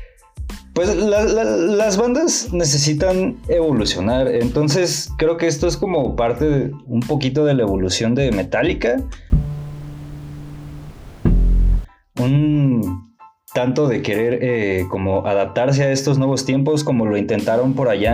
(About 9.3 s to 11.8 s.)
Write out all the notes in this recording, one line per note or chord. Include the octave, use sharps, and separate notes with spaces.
D3
F1